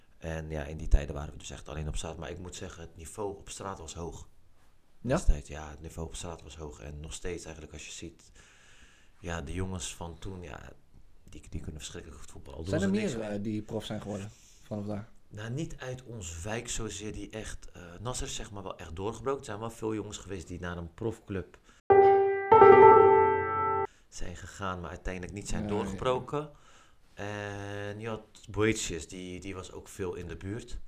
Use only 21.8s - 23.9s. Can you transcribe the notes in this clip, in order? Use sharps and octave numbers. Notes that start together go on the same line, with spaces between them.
G4
A4
G4
G4
A4
G4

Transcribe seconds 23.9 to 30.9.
zijn gegaan, maar uiteindelijk niet zijn doorgebroken. En je had Boetjes, die, die was ook veel in de buurt.